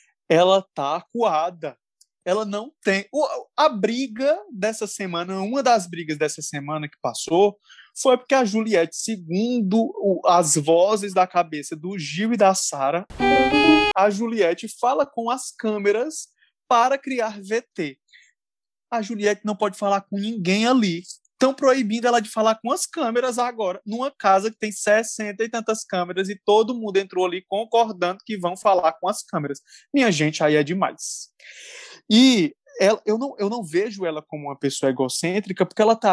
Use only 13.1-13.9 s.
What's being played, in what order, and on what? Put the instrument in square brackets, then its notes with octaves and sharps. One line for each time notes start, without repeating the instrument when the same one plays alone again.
[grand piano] B3 [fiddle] G4
[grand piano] C#4
C4
[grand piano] D4 [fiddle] G#4
[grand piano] E4
D#4